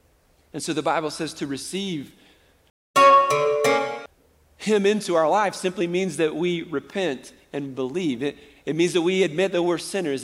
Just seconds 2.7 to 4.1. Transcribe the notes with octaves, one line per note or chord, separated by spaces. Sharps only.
C#4 F#4 C#5
D3
A#3 C#4